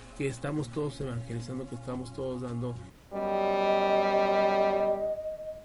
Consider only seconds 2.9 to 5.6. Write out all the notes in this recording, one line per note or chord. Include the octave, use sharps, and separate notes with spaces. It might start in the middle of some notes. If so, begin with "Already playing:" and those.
F#2 B2 G3 D#5